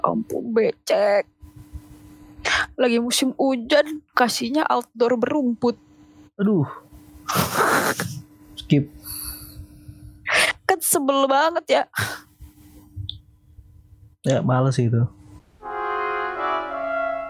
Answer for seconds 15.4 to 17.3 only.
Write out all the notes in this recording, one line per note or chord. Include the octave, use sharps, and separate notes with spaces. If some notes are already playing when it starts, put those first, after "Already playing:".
C4 F4 F#4 G#4
C#4 E4 F#4 G#4 D5 E5
C#4 E5 F5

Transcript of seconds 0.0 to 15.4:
ampun becek. Lagi musim hujan, kasihnya outdoor berumput. Aduh. Skip. Kan sebel banget ya. Ya males itu.